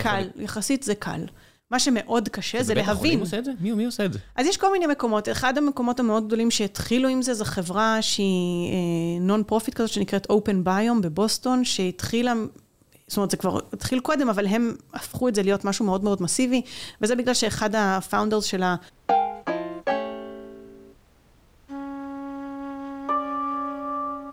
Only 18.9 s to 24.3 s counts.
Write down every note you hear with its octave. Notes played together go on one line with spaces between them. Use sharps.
G#3 A#4 F5 G5 G#5
F3 E4 F4 D#5
A3 C#4 G4 C#5
C#4
D5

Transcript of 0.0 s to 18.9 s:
יכול... זה קל, יחסית זה קל. מה שמאוד קשה זה להבין. ובית החולים עושה את זה? מי עושה את זה? אז יש כל מיני מקומות, אחד המקומות המאוד גדולים שהתחילו עם זה, זו חברה שהיא non-profit כזאת, שנקראת Open Biome בבוסטון, שהתחילה, זאת אומרת, זה כבר התחיל קודם, אבל הם הפכו את זה להיות משהו מאוד מאוד מסיבי, וזה בגלל שאחד ה founders שלה